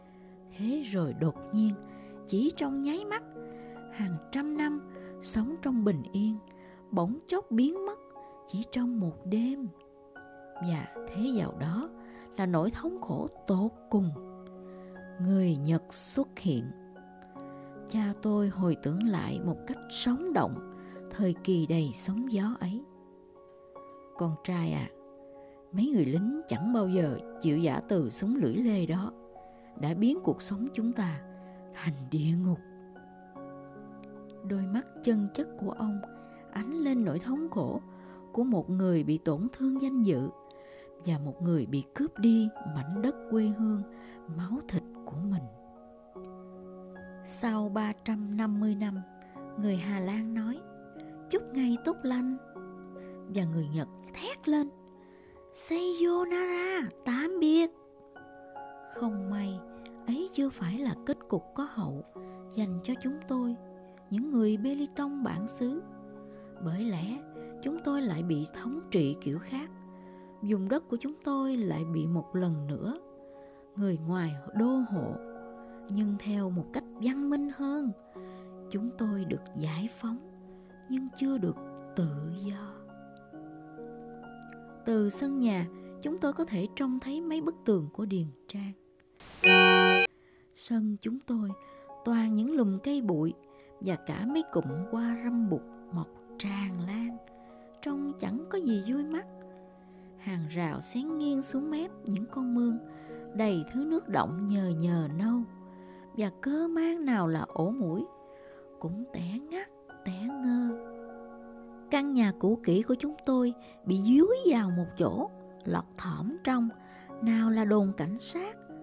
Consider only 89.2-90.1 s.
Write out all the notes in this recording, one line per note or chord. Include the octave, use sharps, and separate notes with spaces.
F#3 F#4 A#4 G5 D#7 F#7